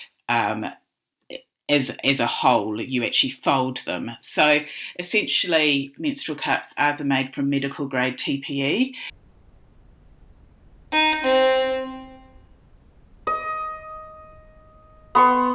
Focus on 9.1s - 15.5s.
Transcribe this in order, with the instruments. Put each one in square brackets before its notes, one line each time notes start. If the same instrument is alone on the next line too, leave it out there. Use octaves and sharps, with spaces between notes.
[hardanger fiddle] D#4
C4
[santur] D#5
B3 C6 C#6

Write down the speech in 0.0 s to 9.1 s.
um, as, as a whole, you actually fold them. So essentially, menstrual cups are made from medical grade TPE,